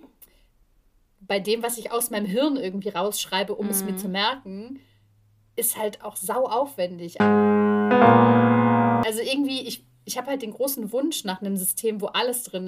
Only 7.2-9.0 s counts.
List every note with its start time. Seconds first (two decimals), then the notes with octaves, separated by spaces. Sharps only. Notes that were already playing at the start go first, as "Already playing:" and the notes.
Already playing: G#2 G#3
7.91 B3
8.01 A#2 A#3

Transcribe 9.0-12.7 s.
Also irgendwie, ich, ich habe halt den großen Wunsch nach einem System, wo alles drin